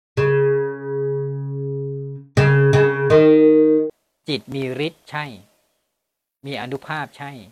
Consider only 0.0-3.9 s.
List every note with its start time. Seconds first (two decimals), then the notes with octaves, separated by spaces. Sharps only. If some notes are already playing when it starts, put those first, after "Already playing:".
0.17 C#3
2.37 C#3
2.73 C#3
3.10 D#3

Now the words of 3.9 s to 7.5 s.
จิตมีฤทธิ์ใช่มีอนุภาพใช่